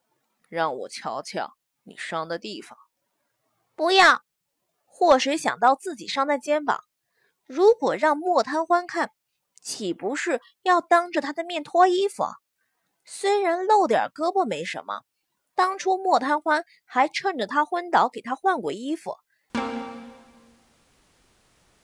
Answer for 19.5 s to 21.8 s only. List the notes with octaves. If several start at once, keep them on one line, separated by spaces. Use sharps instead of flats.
A#3 C4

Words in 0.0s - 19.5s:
让我瞧瞧你伤的地方。不要。祸水想到自己伤在肩膀，如果让莫贪欢看，岂不是要当着他的面脱衣服？虽然露点胳膊没什么。当初莫贪欢还趁着他昏倒给他换过衣服，